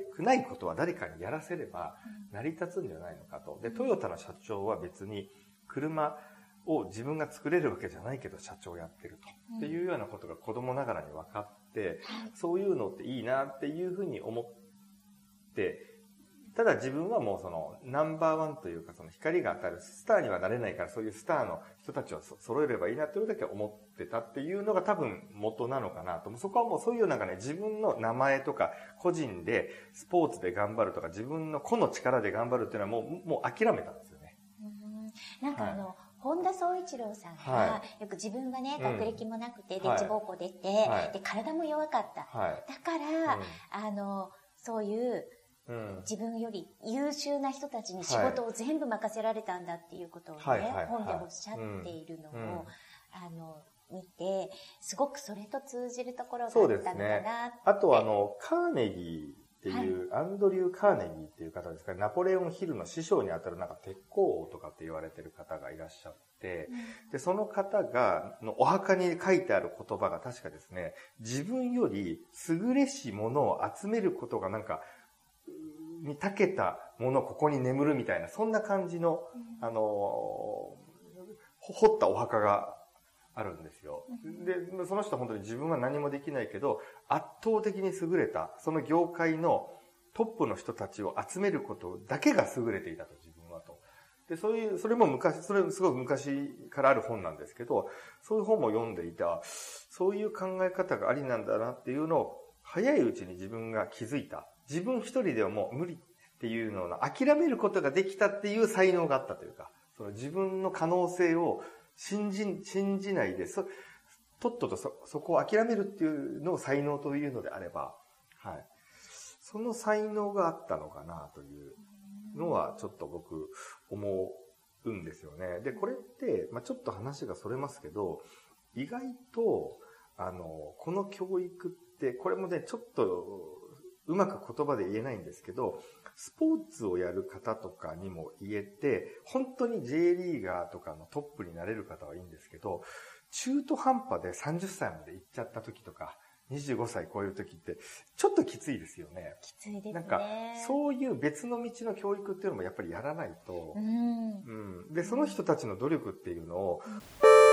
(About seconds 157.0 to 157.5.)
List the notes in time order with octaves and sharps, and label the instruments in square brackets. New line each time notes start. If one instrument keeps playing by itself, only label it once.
[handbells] A4 C5 [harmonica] D5